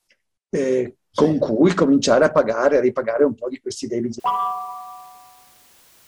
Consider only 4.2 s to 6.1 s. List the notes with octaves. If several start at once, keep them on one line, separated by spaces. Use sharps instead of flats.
F#5 B5 D6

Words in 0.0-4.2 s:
eh, con cui cominciare a pagare, a ripagare un po' di questi debiti.